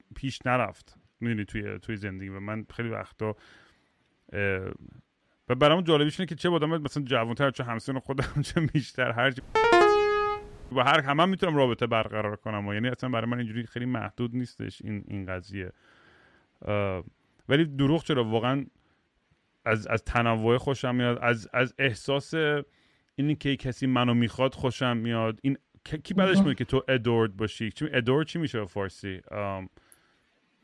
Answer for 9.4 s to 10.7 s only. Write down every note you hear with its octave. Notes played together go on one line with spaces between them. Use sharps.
A4
A#4
F4
G#4